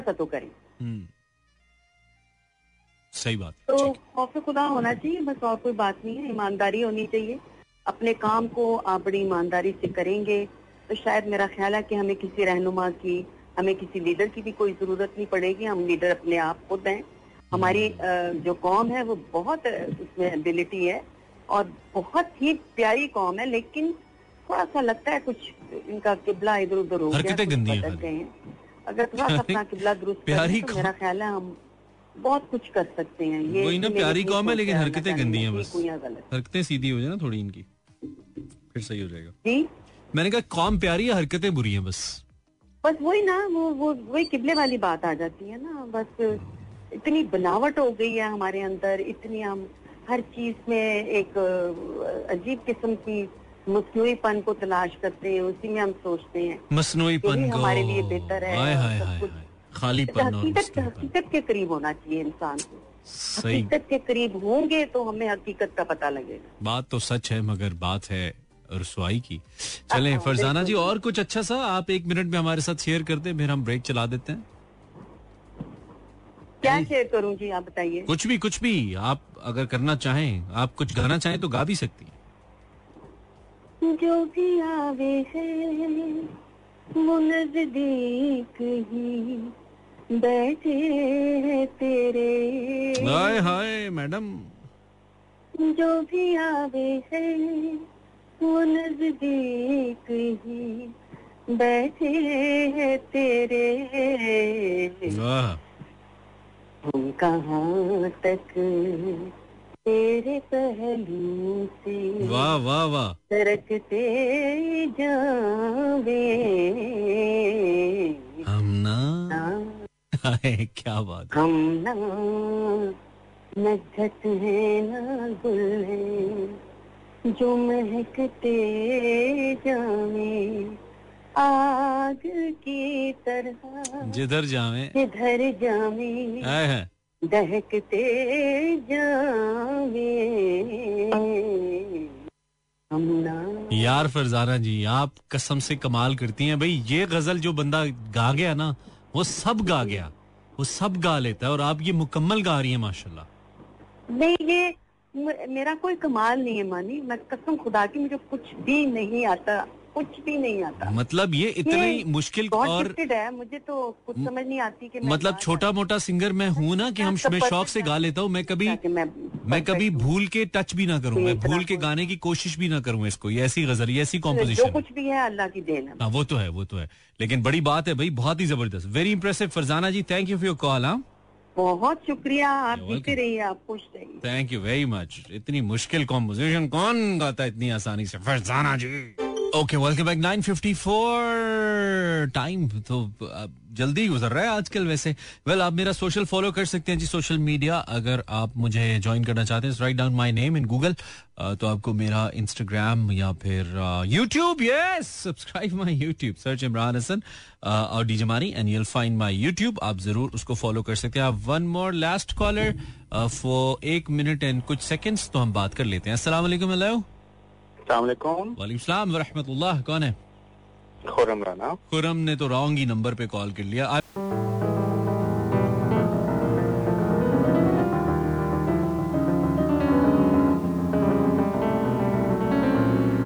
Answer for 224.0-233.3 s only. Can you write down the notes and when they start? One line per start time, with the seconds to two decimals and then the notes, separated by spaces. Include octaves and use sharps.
224.16 G3
224.31 A2
224.47 A2
224.62 E3 G#3
224.77 G3
224.92 A2
225.07 G3 G#3
225.21 E2
225.37 E2
225.52 B2 G3
225.67 G3
225.82 E2
225.91 A3
225.96 F3 G#3
226.12 C2
226.27 C2
226.42 A#2 A#3
226.57 F3
226.72 C2
226.87 F3 A3
226.98 G#3
227.02 E2
227.10 A#3
227.17 E2 B3
227.32 C3 C#4
227.44 D#4
227.48 F3
227.55 E4
227.63 E2 F#4
227.77 G3 F4
227.93 D#2
228.08 D#2
228.22 D#3
228.38 G3
228.53 D#2
228.67 F3 E4
228.83 D#2
228.99 D#2
229.13 C#3 D#4
229.28 F3
229.43 D#2
229.58 F#3 D#4
229.69 D4
229.73 F#2
229.80 C#4
229.88 F#2 B3
230.03 D3 G#3
230.18 F#3
230.34 F#2
230.48 F3
230.63 F2
230.78 F2
230.93 C#3 G#3
231.02 G3
231.08 F3 G#3
231.23 F2
231.38 G3 G#3
231.53 C2
231.62 A3
231.69 C2
231.84 B2
231.99 G3
232.13 C2
232.29 F#3 A3
232.41 A3
232.44 C2
232.51 C#4
232.59 C2 C4
232.74 A#2
232.89 F#3